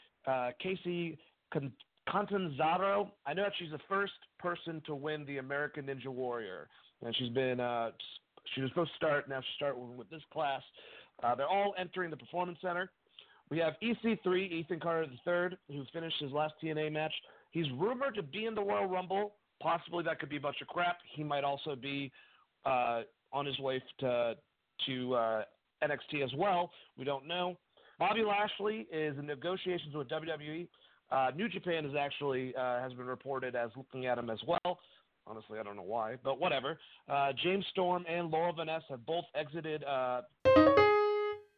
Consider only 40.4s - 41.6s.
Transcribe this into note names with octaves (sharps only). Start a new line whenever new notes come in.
C5
D#4
C#5
G#4